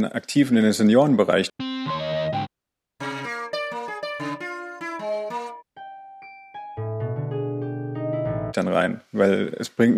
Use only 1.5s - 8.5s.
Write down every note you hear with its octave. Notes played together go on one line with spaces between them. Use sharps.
C4
D#2 C#5 C6
D#5
G#2 D3 G5
C3
A#3
D5
A#3
G#4
D5
C#3
F4
E4
G#3
A#3
G5
D7
G#5
A2
B2
D3
G#4
G4
D#4
E4
A1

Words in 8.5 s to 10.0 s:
dann rein, weil es bringt